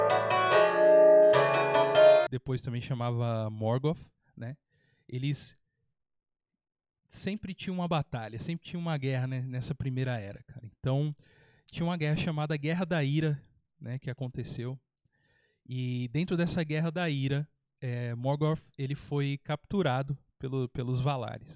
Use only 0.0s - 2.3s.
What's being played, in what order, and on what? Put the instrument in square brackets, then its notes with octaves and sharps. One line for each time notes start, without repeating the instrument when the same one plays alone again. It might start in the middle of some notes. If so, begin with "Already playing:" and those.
Already playing: [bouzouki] A2 E3 G3
E4 F#4
E4 F#4
D3 F3 G#3
C#3 E3 A3 D4 E4
E4 F#4
D4 E4
D#4 F4